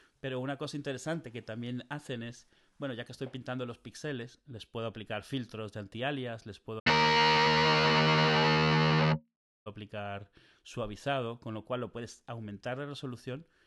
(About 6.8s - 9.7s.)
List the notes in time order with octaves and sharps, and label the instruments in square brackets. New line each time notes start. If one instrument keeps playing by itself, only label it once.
[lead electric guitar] D#2 A#4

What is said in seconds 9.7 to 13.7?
aplicar suavizado, con lo cual lo puedes aumentar la resolución